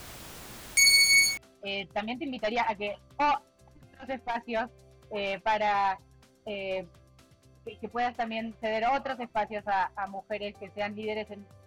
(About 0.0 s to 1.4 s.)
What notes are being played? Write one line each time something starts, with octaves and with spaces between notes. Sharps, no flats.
C#7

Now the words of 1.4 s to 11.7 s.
eh, también te invitaría a que o otros espacios eh, para eh, que, puedas también ceder otros espacios a, mujeres que sean líderes en,